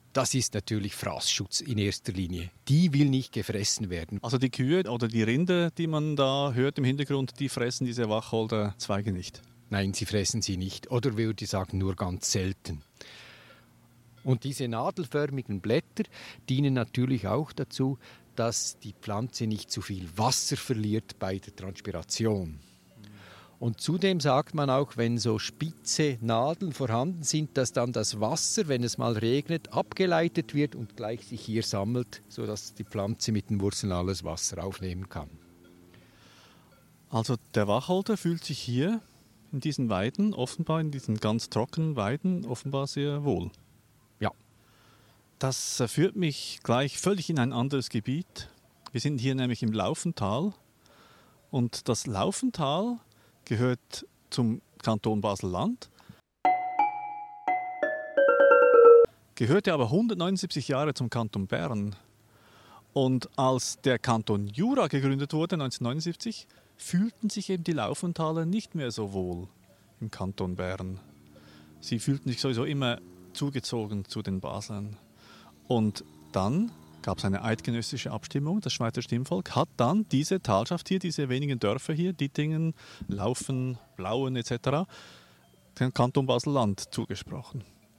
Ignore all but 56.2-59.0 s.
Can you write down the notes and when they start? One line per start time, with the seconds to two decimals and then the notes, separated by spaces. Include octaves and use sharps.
56.45 F#5
56.79 G#5
57.48 F#5
57.83 D#5
58.17 C#5
58.28 B4
58.40 C#5
58.51 B4
58.62 B4
58.74 A#4
58.85 A#4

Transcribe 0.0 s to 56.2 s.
Das ist natürlich Fraßschutz in erster Linie. Die will nicht gefressen werden. Also die Kühe oder die Rinder, die man da hört im Hintergrund, die fressen diese Wacholderzweige nicht. Nein, sie fressen sie nicht oder würde ich sagen nur ganz selten. Und diese nadelförmigen Blätter dienen natürlich auch dazu, dass die Pflanze nicht zu viel Wasser verliert bei der Transpiration. Und zudem sagt man auch, wenn so spitze Nadeln vorhanden sind, dass dann das Wasser, wenn es mal regnet, abgeleitet wird und gleich sich hier sammelt, sodass die Pflanze mit den Wurzeln alles Wasser aufnehmen kann. Also der Wacholder fühlt sich hier in diesen Weiden, offenbar in diesen ganz trockenen Weiden, offenbar sehr wohl. Ja. Das äh, führt mich gleich völlig in ein anderes Gebiet. Wir sind hier nämlich im Laufental. Und das Laufental gehört zum Kanton Basel-Land,